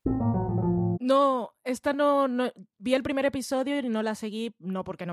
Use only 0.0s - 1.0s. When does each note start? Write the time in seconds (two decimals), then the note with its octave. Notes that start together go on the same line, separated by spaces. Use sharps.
0.06 A1 C4
0.20 A2 A#3
0.34 A1 F#3
0.49 A2 F3
0.58 F#3
0.62 A1 F3
0.77 A2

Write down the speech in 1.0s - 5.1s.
No, esta no, no, Vi el primer episodio y no la seguí, no porque no